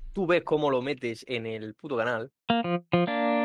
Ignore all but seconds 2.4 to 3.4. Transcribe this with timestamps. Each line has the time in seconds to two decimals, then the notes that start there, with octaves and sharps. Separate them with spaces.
2.50 A#3
2.64 F3
2.93 F3
3.07 A#3 D4